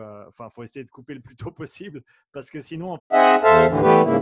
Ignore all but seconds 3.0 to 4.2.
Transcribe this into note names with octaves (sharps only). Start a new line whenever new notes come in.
C4 D#4 G#4 D#5 E5 F#5
E2 A4 C5 E5 F5 A5
D#2 A2 D3 E3
E3 G3 A3 B3 G4 B4
G#2 C#3 A#3 E4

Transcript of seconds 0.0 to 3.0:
Euh, enfin, il faut essayer de couper le plus tôt possible parce que sinon, en